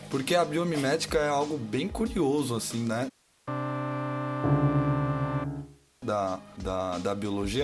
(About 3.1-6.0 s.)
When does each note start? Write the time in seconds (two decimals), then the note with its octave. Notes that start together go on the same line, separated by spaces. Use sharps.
3.48 C3 D4
4.44 C#2 D3